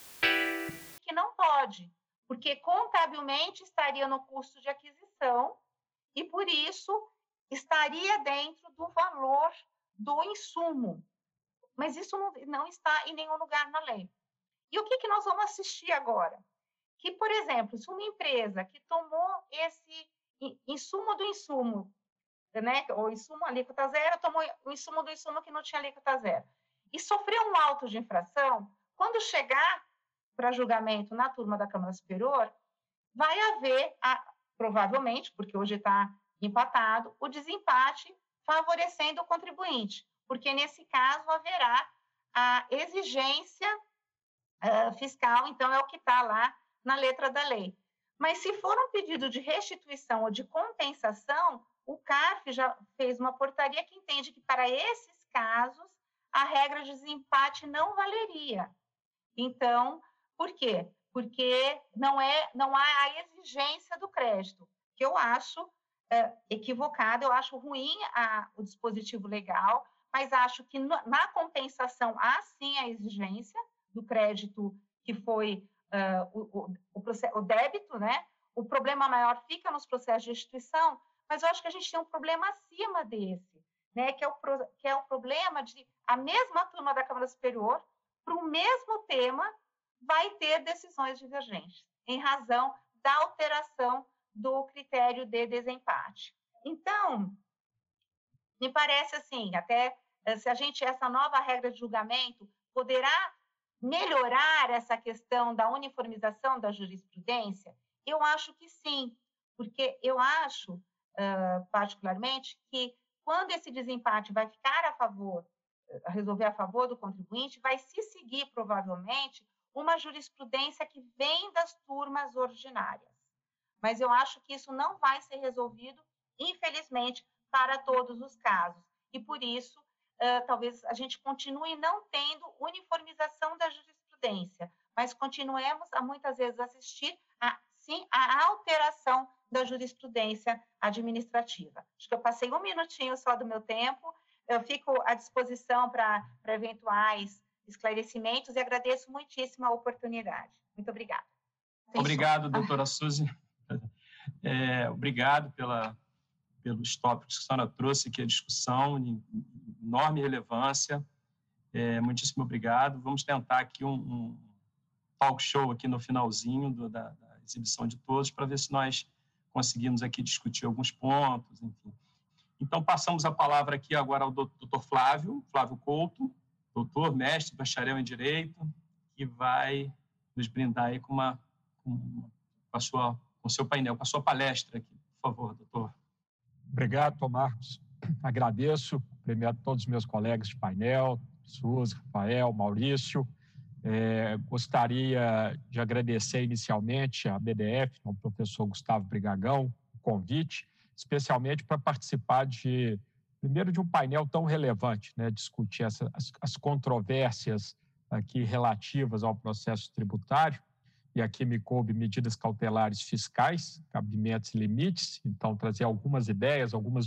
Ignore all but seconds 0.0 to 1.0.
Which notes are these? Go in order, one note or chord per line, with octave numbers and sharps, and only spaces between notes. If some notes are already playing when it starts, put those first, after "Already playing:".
E4 G4 B4 D5 E5 F#5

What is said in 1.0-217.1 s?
que não pode, porque contabilmente estaria no custo de aquisição e, por isso, estaria dentro do valor do insumo. Mas isso não, está em nenhum lugar na lei. E o que, que nós vamos assistir agora? Que, por exemplo, se uma empresa que tomou esse insumo do insumo né, o insumo alíquota zero, tomou o insumo do insumo que não tinha alíquota zero. E sofreu um auto de infração, quando chegar para julgamento na turma da Câmara Superior, vai haver, a, provavelmente, porque hoje está empatado, o desempate favorecendo o contribuinte, porque nesse caso haverá a exigência uh, fiscal, então é o que está lá na letra da lei. Mas se for um pedido de restituição ou de compensação, o CARF já fez uma portaria que entende que para esses casos a regra de desempate não valeria. Então, por quê? Porque não é, não há a exigência do crédito, que eu acho é, equivocado, eu acho ruim a, o dispositivo legal, mas acho que no, na compensação há sim a exigência do crédito que foi uh, o, o, o, o débito, né? O problema maior fica nos processos de restituição, mas eu acho que a gente tem um problema acima desse, né? Que é o, que é o problema de a mesma turma da Câmara Superior, para o mesmo tema, vai ter decisões divergentes, em razão da alteração do critério de desempate. Então, me parece assim, até eh, se a gente, essa nova regra de julgamento poderá melhorar essa questão da uniformização da jurisprudência, eu acho que sim, porque eu acho particularmente, que quando esse desempate vai ficar a favor, resolver a favor do contribuinte, vai se seguir provavelmente uma jurisprudência que vem das turmas ordinárias. Mas eu acho que isso não vai ser resolvido, infelizmente, para todos os casos. E por isso, uh, talvez a gente continue não tendo uniformização da jurisprudência, mas continuemos a muitas vezes assistir a, sim, a alteração da jurisprudência administrativa. Acho que eu passei um minutinho só do meu tempo, eu fico à disposição para eventuais esclarecimentos e agradeço muitíssimo a oportunidade. Muito obrigada. Sem obrigado, doutora Suzy. É, obrigado pela, pelos tópicos que a senhora trouxe aqui à discussão, de enorme relevância. É, muitíssimo obrigado. Vamos tentar aqui um, um talk show aqui no finalzinho do, da, da exibição de todos para ver se nós conseguimos aqui discutir alguns pontos, enfim. Então, passamos a palavra aqui agora ao doutor Flávio, Flávio Couto, doutor, mestre, bacharel em Direito, que vai nos brindar aí com, uma, com, a sua, com seu painel, com a sua palestra aqui. Por favor, doutor. Obrigado, Marcos. Agradeço, primeiro a todos os meus colegas de painel, Suzy, Rafael, Maurício. É, gostaria de agradecer inicialmente à BDF, ao professor Gustavo Brigagão, o convite, especialmente para participar de, primeiro, de um painel tão relevante, né, discutir essa, as, as controvérsias aqui relativas ao processo tributário, e aqui me coube medidas cautelares fiscais, cabimentos e limites, então trazer algumas ideias, algumas